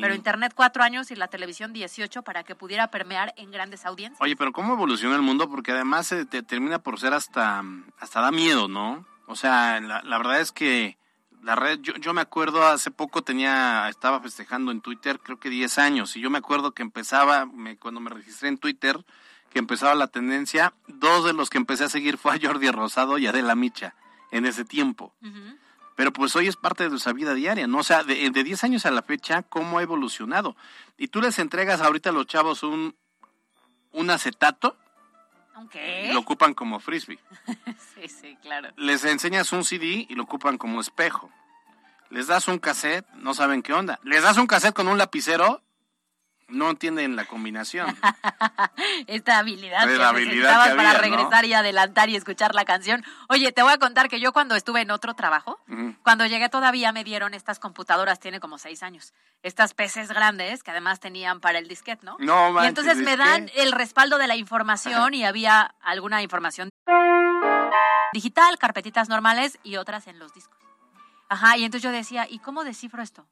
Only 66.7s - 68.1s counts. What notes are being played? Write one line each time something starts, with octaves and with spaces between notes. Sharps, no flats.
F4
A#3 D4 E4 G#4
D#5 G5 A5 B5 C6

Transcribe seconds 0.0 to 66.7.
Pero internet cuatro años y la televisión 18 para que pudiera permear en grandes audiencias. Oye, pero ¿cómo evoluciona el mundo? Porque además se te termina por ser hasta, hasta da miedo, ¿no? O sea, la, la verdad es que la red, yo, yo me acuerdo hace poco tenía, estaba festejando en Twitter creo que 10 años y yo me acuerdo que empezaba, me, cuando me registré en Twitter, que empezaba la tendencia, dos de los que empecé a seguir fue a Jordi Rosado y Adela Micha en ese tiempo. Pero pues hoy es parte de nuestra vida diaria, ¿no? O sea, de, de 10 años a la fecha, ¿cómo ha evolucionado? Y tú les entregas ahorita a los chavos un, un acetato y lo ocupan como frisbee. sí, sí, claro. Les enseñas un CD y lo ocupan como espejo. Les das un cassette, no saben qué onda. Les das un cassette con un lapicero, no entienden la combinación. Esta habilidad Pues que habilidad necesitabas que para regresar y adelantar y escuchar la canción. Oye, te voy a contar que yo cuando estuve en otro trabajo. Cuando llegué todavía me dieron estas computadoras, tiene como seis años, estas PCs grandes que además tenían para el disquete, ¿no? No, y manches, entonces me dan el respaldo de la información y había alguna información